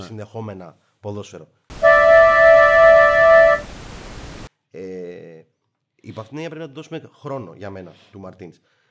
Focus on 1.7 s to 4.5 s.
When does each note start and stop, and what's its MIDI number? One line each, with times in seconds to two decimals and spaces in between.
1.83 3.54 74
1.83 3.54 76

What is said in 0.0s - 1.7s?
συνεχόμενα ποδόσφαιρο.